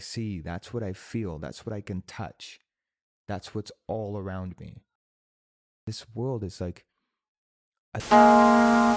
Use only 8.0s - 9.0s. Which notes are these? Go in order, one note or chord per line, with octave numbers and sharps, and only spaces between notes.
G#3 A#3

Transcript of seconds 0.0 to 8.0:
see. That's what I feel. That's what I can touch. That's what's all around me. This world is like, I